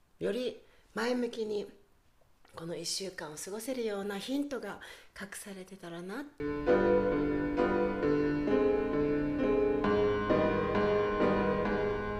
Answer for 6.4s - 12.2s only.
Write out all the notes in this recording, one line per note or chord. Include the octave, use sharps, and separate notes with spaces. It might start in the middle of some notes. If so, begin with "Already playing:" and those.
Already playing: D3
G3 B3 F4 B4
D3
G3 B3 F4 B4
D3
G#3 C4
D3
G#3 C4
G#2
D#3 G3 B3
G#2
D#3 G3 B3
G#2